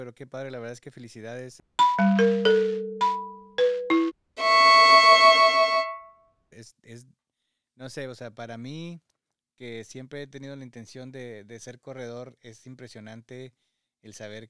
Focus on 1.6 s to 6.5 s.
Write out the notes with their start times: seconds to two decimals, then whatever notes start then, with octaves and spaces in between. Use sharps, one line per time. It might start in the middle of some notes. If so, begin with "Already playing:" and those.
1.79 B5
1.99 G3
2.19 A#4
2.45 A4
3.01 B5
3.58 B4
3.90 E4
4.42 E5 C#6